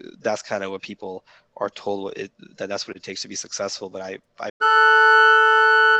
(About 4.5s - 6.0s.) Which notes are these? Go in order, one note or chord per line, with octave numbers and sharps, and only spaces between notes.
A4 F#6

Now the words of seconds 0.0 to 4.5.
that's kind of what people are told what it, that that's what it takes to be successful but i i